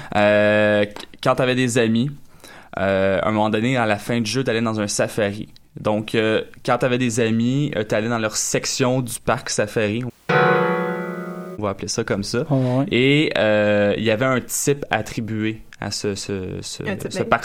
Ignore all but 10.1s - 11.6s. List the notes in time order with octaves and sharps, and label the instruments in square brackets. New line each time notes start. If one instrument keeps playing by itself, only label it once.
[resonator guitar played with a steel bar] F3 F#3 G#3 G#4 A#4 B4